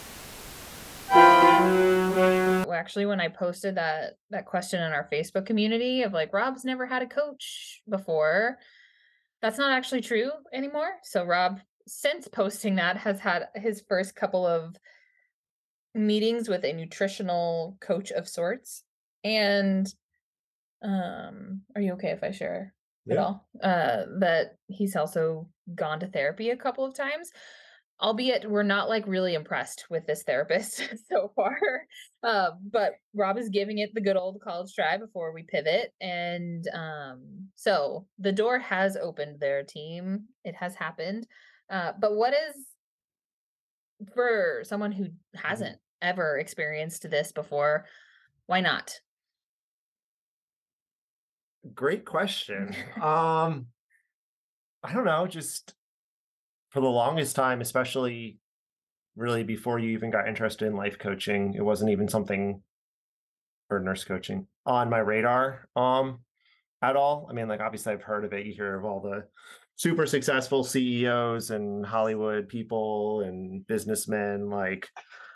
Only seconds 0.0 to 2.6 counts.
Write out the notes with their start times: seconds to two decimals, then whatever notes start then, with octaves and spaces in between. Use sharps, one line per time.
1.11 E3 F3 F4 G5 B5
1.57 F#3
2.12 F#3